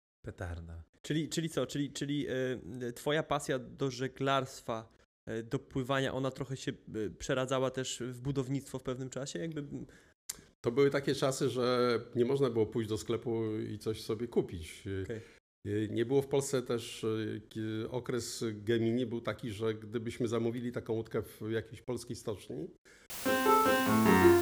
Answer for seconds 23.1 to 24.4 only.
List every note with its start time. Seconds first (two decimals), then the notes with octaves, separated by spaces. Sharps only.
23.26 C4
23.46 A4
23.65 C4
23.86 A2
24.06 F#2
24.21 F4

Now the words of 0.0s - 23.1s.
Petarda. Czyli, czyli co? Czyli, czyli y, twoja pasja do żeglarstwa do pływania, ona trochę się e, przeradzała też w budownictwo w pewnym czasie? Jakby... To były takie czasy, że nie można było pójść do sklepu i coś sobie kupić. Okay. E, nie było w Polsce też okres Gemini był taki, że gdybyśmy zamówili taką łódkę w jakiejś polskiej stoczni,